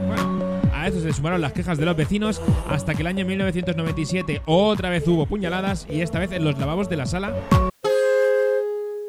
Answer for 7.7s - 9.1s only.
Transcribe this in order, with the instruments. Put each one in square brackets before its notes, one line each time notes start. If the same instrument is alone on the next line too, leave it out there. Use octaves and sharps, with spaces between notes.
[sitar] G#4 [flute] C5